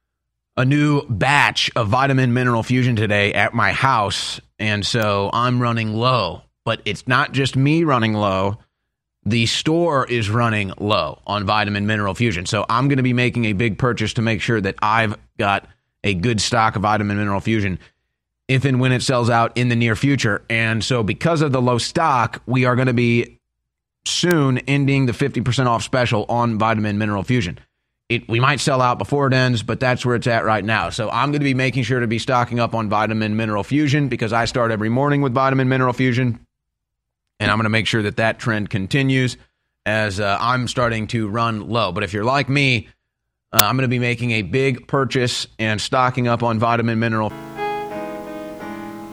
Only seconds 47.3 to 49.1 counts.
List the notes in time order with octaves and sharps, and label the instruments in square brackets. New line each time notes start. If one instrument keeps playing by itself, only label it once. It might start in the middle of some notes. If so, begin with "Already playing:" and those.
Already playing: [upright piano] C#3 E3 A3
[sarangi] G#4
[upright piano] E3 G#3 B3 [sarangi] D#4
[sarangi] D#4
[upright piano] A2 E3 G#3 [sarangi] D4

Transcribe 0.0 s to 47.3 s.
a new batch of vitamin mineral fusion today at my house and so I'm running low but it's not just me running low the store is running low on vitamin mineral fusion so I'm going to be making a big purchase to make sure that I've got a good stock of vitamin mineral fusion if and when it sells out in the near future and so because of the low stock we are going to be soon ending the 50% off special on vitamin mineral fusion. It, we might sell out before it ends, but that's where it's at right now. So I'm going to be making sure to be stocking up on vitamin mineral fusion because I start every morning with vitamin mineral fusion. And I'm going to make sure that that trend continues as uh, I'm starting to run low. But if you're like me, uh, I'm going to be making a big purchase and stocking up on vitamin mineral